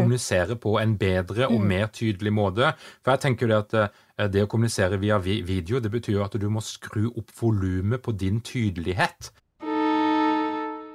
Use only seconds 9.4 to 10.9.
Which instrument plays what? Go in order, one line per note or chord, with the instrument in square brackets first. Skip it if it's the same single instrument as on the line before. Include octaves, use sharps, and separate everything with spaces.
[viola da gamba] D#4 A4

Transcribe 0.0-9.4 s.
kommunisere på en bedre og mm. mer tydelig måte. For jeg tenker jo det at eh, det å kommunisere via video, det betyr jo at du må skru opp volumet på din tydelighet.